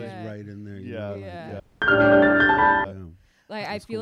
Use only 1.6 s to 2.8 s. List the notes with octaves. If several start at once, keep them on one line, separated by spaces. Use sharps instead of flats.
G6
A2 G3 D4 G4 D5 F6
G6
A6
G6
A5
B5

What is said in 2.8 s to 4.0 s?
yeah. like I feel cool.